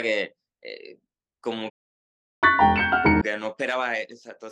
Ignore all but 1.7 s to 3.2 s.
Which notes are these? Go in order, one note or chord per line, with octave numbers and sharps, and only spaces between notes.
C#6 F#6 A6 B6
E1 G5 A#5
G6 C#7 E7
F#5 F6
E1 D#3 A#5 C#7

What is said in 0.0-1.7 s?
que eh, como